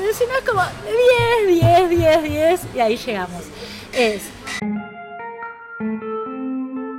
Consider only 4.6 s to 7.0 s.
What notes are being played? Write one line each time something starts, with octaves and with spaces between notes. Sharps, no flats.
G#3
F5
A#4
F6
A3
A4
C4
A4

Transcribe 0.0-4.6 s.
si no es como 10, 10, 10, 10 y ahí llegamos. Es,